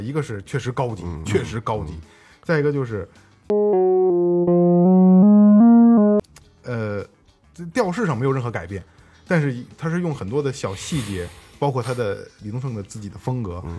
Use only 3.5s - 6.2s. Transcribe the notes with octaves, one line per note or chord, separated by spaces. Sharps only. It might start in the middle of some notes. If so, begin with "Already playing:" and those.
Already playing: G#3
F#3
F3
F3
F#3
G#3
A#3
G#3